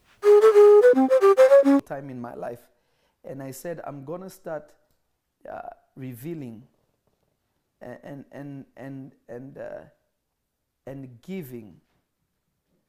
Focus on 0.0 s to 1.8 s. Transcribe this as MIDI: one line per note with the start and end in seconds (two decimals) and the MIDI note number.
0.24 0.39 68
0.41 0.52 69
0.53 0.80 68
0.82 0.92 71
0.95 1.08 60
1.10 1.17 72
1.21 1.32 67
1.37 1.48 72
1.50 1.62 73
1.64 1.76 61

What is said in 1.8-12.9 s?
time in my life. And I said, I'm going to start uh, revealing and, and, and, and, uh, and giving